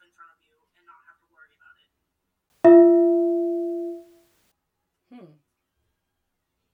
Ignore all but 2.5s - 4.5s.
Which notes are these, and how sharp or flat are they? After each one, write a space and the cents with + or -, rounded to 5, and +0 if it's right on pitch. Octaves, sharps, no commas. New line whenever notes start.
F4 -30 E5 +10